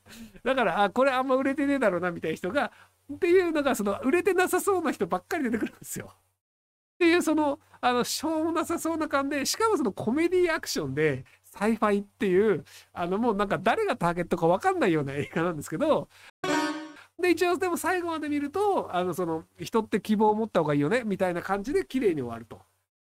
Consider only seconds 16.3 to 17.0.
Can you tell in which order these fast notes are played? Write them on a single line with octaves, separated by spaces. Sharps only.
F#4 D4 D#4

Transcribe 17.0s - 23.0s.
で、一応でも最後まで見ると、あの、その、人って希望を持った方がいいよね、みたいな感じで綺麗に終わると。